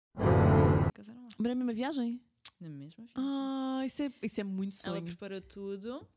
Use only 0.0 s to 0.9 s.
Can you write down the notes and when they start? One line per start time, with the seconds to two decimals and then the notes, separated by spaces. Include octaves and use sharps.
0.17 F#1 D2 A2 C3 E3 F3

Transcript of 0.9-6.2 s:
casaram lá. Mas na mesma viagem? Na mesma viagem. Ah, isso é, isso é muito Ela sonho. preparou tudo.